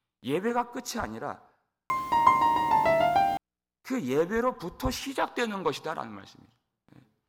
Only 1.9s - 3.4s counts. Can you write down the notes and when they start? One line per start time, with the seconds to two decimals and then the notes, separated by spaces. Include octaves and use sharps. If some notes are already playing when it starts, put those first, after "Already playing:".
Already playing: C6
2.12 A#5
2.27 C6
2.41 A#5
2.56 A#5
2.71 A5
2.85 E5
3.00 F5
3.16 G5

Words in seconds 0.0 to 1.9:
예배가 끝이 아니라